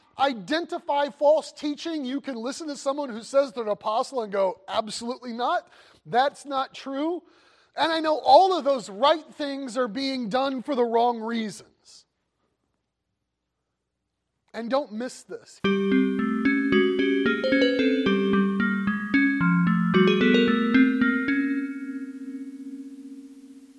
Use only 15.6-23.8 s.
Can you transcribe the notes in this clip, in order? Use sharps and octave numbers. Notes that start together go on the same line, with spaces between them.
G3 G4
C4
A3
C#4
G#3 F#4
C#4 G4
A#3 G#4
C5
C#4
B4
C4 A4
G3 G4
G3
A#3
G#3
C#4
F3
A3
G3 F#4
G#4
B3 A4
A#4
A3
C4
A#3
C#4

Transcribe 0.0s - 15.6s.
identify false teaching. You can listen to someone who says they're an apostle and go, absolutely not. That's not true. And I know all of those right things are being done for the wrong reasons. And don't miss this.